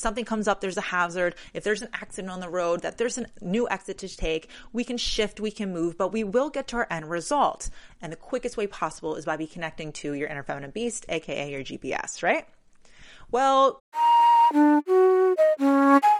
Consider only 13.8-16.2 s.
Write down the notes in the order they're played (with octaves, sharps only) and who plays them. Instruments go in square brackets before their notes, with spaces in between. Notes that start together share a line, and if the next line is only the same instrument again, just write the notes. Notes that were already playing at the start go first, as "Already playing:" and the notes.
[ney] A#5
D4
F#4
D#5
C#4
G#5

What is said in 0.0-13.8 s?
something comes up, there's a hazard, if there's an accident on the road, that there's a new exit to take, we can shift, we can move, but we will get to our end result. And the quickest way possible is by be connecting to your inner feminine beast, aka your GPS, right? Well,